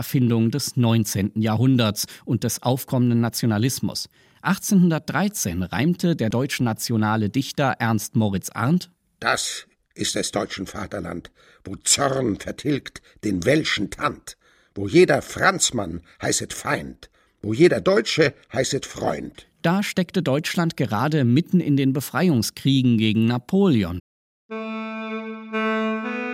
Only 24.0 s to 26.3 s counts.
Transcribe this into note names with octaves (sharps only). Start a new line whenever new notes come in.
A3
A3
B3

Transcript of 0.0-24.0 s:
Erfindung des 19. Jahrhunderts und des aufkommenden Nationalismus. 1813 reimte der deutsche nationale Dichter Ernst Moritz Arndt Das ist des deutschen Vaterland, wo Zorn vertilgt den welschen Tand, wo jeder Franzmann heißet Feind, wo jeder Deutsche heißet Freund. Da steckte Deutschland gerade mitten in den Befreiungskriegen gegen Napoleon,